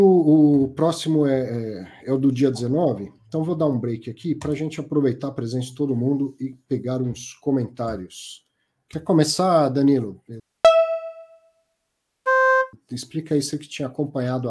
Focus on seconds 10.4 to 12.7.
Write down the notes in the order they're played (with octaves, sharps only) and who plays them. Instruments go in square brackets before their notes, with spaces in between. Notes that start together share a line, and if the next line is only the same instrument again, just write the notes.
[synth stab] E5
[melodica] C5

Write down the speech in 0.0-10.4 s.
o, o próximo é, é, é, o do dia 19. Então vou dar um break aqui para a gente aproveitar a presença de todo mundo e pegar uns comentários. Quer começar, Danilo?